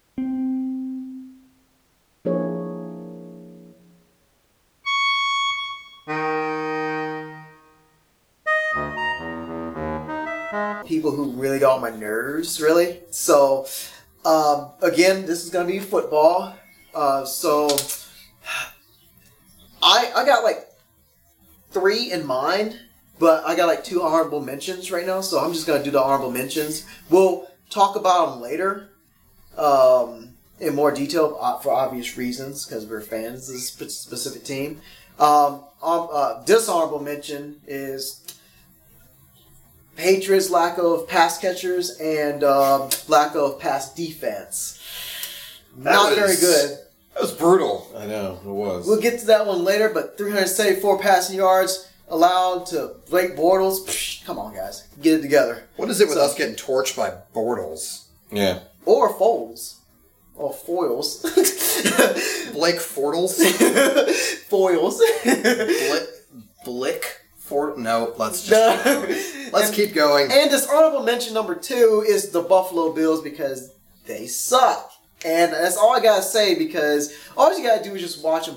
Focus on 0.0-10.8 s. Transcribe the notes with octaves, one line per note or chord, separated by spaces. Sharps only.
C4
F3 A#3 D4 E4 G#4 C#5
C#6
D#3
D#5
D2
A#5
E2
E2
D#2
D#4
E5
G#3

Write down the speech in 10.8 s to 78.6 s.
people who really got on my nerves, really. So um again, this is gonna be football. Uh so I I got like three in mind, but I got like two honorable mentions right now, so I'm just gonna do the honorable mentions. We'll talk about them later. Um in more detail uh, for obvious reasons because we're fans of this specific team. Um, um, uh, dishonorable mention is Patriots' lack of pass catchers and um, lack of pass defense. That Not was- very good. That was brutal. I know it was. We'll get to that one later, but 374 passing yards allowed to Blake Bortles. Psh, come on, guys. Get it together. What is it with So- us getting torched by Bortles? yeah. Or Foles. Or Foils. Blake Fortles? Foils. Blick? Blick? Fort? No, let's just No. let's And- keep going. And this honorable mention number two is the Buffalo Bills because they suck. And that's all I gotta say because all you gotta do is just watch them